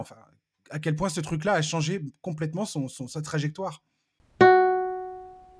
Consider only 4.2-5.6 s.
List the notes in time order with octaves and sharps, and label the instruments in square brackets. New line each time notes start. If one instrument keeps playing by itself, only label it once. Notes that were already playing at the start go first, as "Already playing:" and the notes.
[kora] F#4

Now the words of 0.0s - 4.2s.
Enfin, à quel point ce truc-là a changé complètement son, son sa trajectoire?